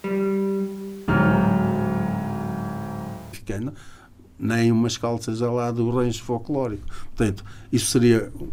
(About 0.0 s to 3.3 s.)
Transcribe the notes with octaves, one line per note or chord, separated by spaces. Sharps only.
G3
D1 G#2 F#3 F6